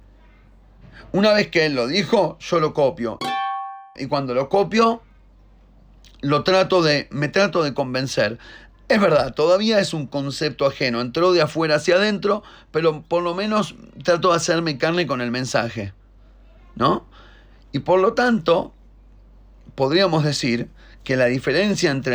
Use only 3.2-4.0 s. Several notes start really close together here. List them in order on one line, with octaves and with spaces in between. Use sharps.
C#6 G5 A5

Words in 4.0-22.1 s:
Y cuando lo copio, lo trato de, me trato de convencer. Es verdad, todavía es un concepto ajeno. Entró de afuera hacia adentro, pero por lo menos trato de hacerme carne con el mensaje. ¿No? Y por lo tanto, podríamos decir que la diferencia entre